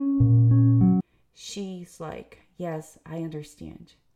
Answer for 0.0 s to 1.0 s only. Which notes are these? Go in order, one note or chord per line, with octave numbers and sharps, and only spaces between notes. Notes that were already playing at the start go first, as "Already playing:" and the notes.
Already playing: C#4
A#2
C#4
F#3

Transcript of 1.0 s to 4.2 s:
she's like, Yes, I understand.